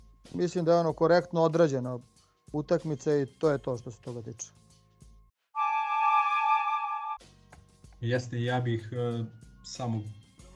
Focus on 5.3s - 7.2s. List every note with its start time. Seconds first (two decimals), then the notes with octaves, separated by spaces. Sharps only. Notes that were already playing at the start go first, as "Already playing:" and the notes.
5.54 G#5 A5 D6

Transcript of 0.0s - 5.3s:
mislim da je ono korektno odrađena utakmica i to je to što se toga tiče.